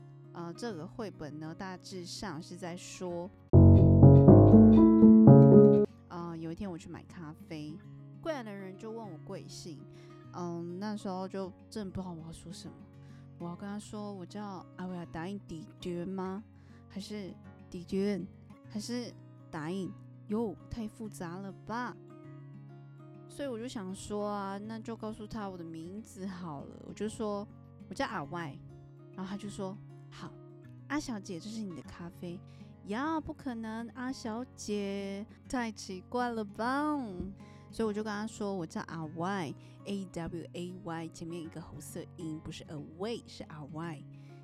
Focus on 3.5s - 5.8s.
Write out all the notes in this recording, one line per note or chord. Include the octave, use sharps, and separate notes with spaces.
F#1
F#1
C#3
G#1
A3
E4
A3
C#3
G#3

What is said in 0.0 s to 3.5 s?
呃，这个绘本呢，大致上是在说，